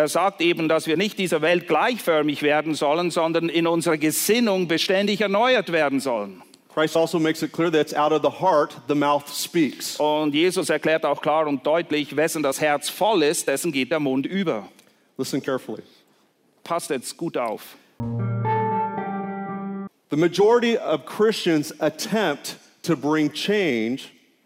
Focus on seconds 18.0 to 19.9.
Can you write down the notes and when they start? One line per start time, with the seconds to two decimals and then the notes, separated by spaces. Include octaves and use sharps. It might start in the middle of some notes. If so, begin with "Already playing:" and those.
Already playing: A#2
18.19 G3
18.45 G3 A4
18.71 G3
18.97 G3 G4
19.24 G3
19.49 G3